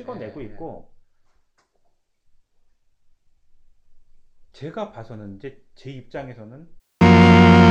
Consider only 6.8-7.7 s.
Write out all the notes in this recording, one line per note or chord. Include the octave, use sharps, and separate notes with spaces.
F#2 F3 A#3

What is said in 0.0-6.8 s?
찍어내고 네, 네. 있고 제가 봐서는 이제 제 입장에서는